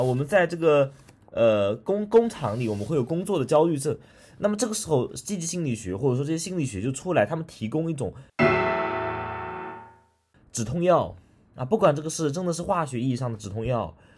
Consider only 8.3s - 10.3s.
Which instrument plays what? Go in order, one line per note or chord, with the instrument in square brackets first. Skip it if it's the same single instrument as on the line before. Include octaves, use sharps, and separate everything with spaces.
[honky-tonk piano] E2 A2 F#3 E5 C7 E7